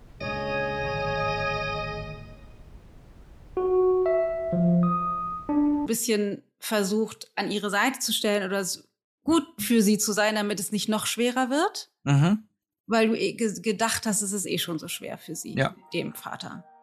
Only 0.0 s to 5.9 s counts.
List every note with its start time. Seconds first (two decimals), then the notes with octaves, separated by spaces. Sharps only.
0.21 C#2 A#2 D3 G#4 C#5 D#5
0.83 D1 G#1
3.57 F#4
4.06 E5
4.52 F3
4.83 D#6
5.49 D4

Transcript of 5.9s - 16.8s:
bisschen versucht, an ihre Seite zu stellen oder gut für sie zu sein, damit es nicht noch schwerer wird. Mhm. Weil du eh gedacht hast, es ist eh schon so schwer für sie, ja. dem Vater.